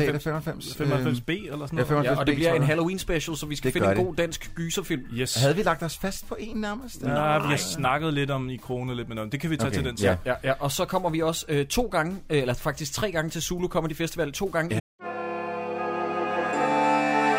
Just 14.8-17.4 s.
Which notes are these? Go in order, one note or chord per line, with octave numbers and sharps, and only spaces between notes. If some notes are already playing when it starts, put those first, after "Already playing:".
G#2 F3 B3 F4
G#4
D3 A3 C4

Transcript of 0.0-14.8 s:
Teater 95. 95B øh, eller sådan Ja, noget. 95 Ja, og det B, bliver en. Halloween special, så vi skal Det finde en det. god dansk gyserfilm. Yes. Havde vi lagt os fast på en nærmest? Ja, vi har snakket lidt om i krone lidt, men om- det kan vi tage Okay, til den tid. ja. Ja, ja, og så kommer vi også øh, to gange, øh, eller faktisk tre gange til Zulu Comedy Festival, to gange Ja.